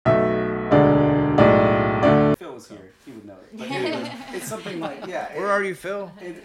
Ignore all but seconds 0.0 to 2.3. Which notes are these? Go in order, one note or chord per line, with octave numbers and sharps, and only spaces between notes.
B1 B2 A3 E5
E1 D2 D3 G#3 D5
B1 A2 G#3 D5
D2 D3 A3 D5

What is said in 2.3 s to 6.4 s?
Phil was here, he would know it. But anyways, it's something like yeah. Where it- are you, Phil? it,